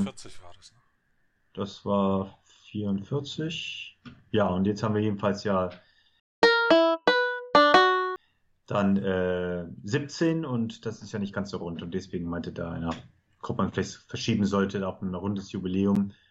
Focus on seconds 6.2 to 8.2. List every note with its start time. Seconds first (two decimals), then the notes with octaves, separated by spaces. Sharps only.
6.43 A#4
6.70 E4
7.07 B4
7.55 D4
7.74 F#4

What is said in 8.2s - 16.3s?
dann äh, 17 und das ist ja nicht ganz so rund und deswegen meinte da einer, ob man vielleicht verschieben sollte auf ein rundes Jubiläum.